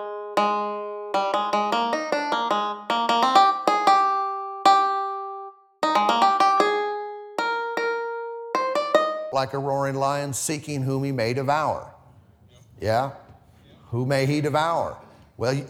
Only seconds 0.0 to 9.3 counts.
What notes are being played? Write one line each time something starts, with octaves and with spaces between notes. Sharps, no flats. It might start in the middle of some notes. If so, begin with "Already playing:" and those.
Already playing: G#3
G#3
G3
G#3
G#3
A#3
D#4
D4
A#3
G#3
A#3
A#3
C4
G4
G#4
G4
G4
D#4
G#3
A#3
G4
G4
G#4
A#4
A#4
C5
D5
D#5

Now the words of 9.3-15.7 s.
like a roaring lion, seeking whom he may devour. Yeah? Who may he devour? Well,